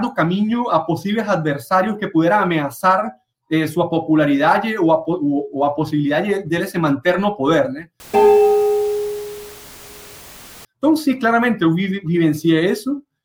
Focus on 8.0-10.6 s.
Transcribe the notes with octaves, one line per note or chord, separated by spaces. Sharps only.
G#4 G5 A5